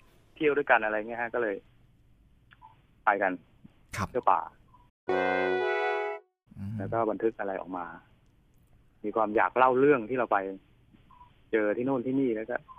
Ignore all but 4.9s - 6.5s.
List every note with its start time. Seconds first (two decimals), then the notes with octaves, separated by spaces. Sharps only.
5.09 F#2 F#4 B4 C5
5.60 G#4 E5 F#5 B5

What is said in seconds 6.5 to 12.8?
แล้วก็บันทึกอะไรออกมามีความอยากเล่าเรื่องที่เราไปเจอที่โน่นที่นี่แล้วก็